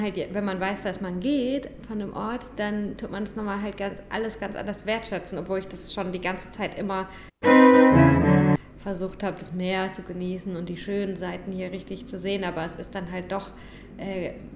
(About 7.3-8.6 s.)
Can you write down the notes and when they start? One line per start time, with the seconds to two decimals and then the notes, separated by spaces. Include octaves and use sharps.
7.44 C4 D#4 B4
7.92 E2 C#3 E4
8.21 D3 F#3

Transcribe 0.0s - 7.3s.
halt, wenn man weiß, dass man geht von einem Ort, dann tut man es nochmal halt ganz, alles ganz anders wertschätzen, obwohl ich das schon die ganze Zeit immer